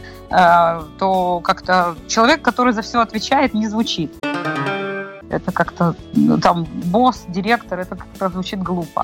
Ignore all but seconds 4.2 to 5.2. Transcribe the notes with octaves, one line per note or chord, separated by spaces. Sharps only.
D4
F3
D#3
C#3
G3